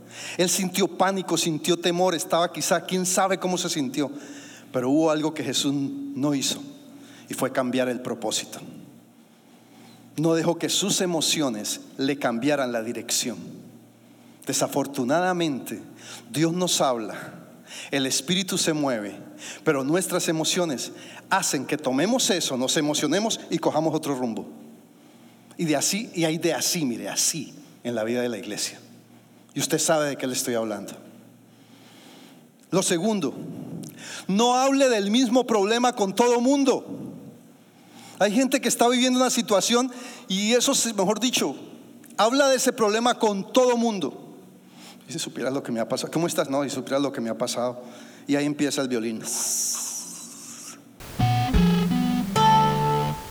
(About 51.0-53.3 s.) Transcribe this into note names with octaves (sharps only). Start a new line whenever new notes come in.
A#2 C4 F#5
F3 G3 G#4 A4
B3
D2 A4